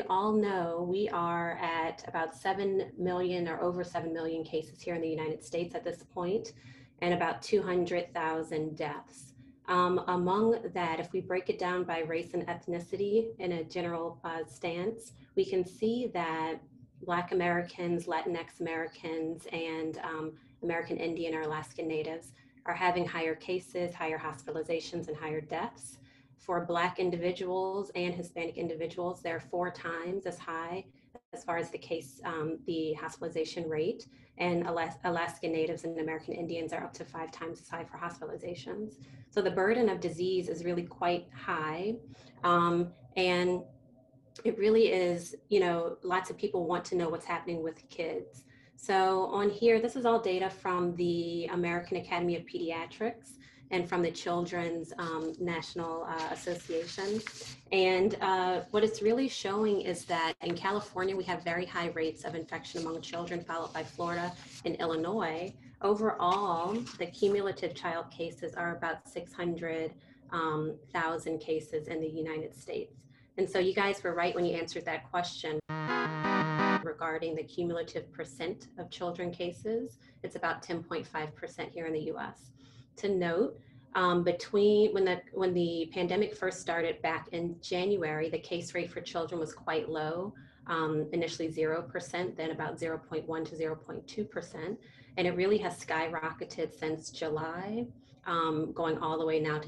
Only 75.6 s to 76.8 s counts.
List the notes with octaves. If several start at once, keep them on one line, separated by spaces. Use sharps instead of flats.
D#3
B3 F4 G#4
D#3
G3 B3 D#4
D#3
G3 B3 D#4